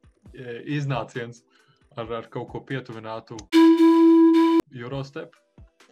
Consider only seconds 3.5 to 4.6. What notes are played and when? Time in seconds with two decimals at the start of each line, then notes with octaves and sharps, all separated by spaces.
3.53 E4
3.78 E4
4.34 E4